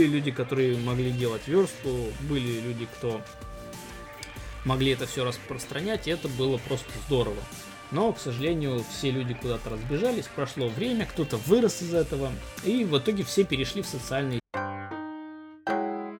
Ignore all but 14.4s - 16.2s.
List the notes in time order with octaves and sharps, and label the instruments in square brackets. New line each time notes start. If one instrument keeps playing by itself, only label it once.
[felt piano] G2 [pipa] C5 G5
[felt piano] D#4
[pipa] F#3 G5 [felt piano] G#3 E4